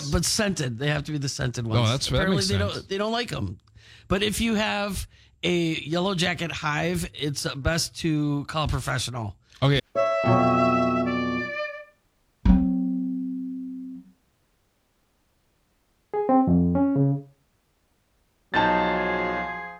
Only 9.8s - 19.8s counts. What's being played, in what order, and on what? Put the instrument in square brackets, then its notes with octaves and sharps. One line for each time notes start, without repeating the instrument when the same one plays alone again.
[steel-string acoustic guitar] C#5 [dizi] E5
[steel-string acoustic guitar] F2 B2 F#3
[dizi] D5
[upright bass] F#3 C4
[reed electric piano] G#4
C4
F2
C#4
C#3
[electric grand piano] B1 D#4 G6 [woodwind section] F3 G#4 [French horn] F#3 [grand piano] A5 A6